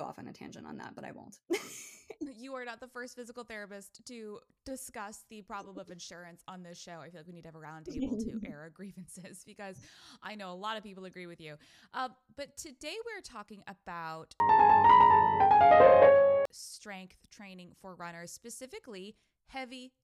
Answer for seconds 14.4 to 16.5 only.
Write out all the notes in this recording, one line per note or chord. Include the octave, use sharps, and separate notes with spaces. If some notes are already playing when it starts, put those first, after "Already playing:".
Already playing: A#5 C6
A5
G#5
A5
A#5
B5
A#5
A5
G5
G#5
F5
D#5
C5
C#5
C#5